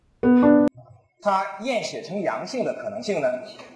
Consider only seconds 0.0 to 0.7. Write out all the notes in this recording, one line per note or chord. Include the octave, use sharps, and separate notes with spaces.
B3
D4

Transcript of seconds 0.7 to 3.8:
他验血呈阳性的可能性呢